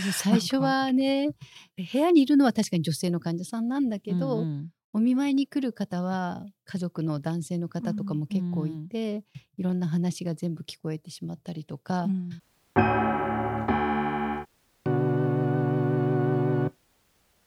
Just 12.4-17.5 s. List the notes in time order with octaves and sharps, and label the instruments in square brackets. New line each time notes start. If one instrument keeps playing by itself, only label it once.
[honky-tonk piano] A1 D2 F#4 G6 D#7
D2
[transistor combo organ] B2 D3 F#4